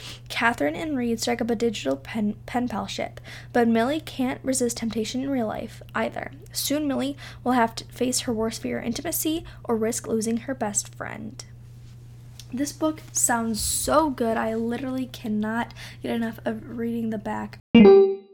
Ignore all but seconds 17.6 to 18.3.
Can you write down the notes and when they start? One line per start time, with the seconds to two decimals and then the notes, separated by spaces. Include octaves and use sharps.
17.75 A#3
17.80 G#3
17.85 G4